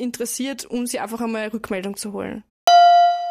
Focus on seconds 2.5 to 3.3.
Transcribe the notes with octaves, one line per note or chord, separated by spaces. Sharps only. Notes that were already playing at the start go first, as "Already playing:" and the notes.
F5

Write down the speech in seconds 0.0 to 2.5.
interessiert, um sie einfach einmal Rückmeldung zu holen.